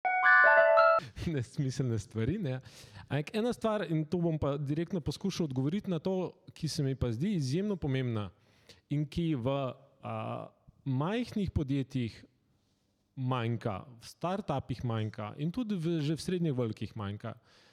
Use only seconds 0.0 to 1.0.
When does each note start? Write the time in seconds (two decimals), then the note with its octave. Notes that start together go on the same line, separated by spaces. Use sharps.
0.05 F#5
0.23 C6 D6 F#6 G#6 A6
0.44 D5 E5 A5
0.57 E5
0.77 E6 F6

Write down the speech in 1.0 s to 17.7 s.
Nesmiselne stvari. Ne. Ampak ena stvar, in to bom pa direktno poskušal odgovoriti na to, ki se mi pa zdi izjemno pomembna in ki v a, majhnih podjetjih manjka, v startupih manjka in tudi v, že v srednjih velikih manjka,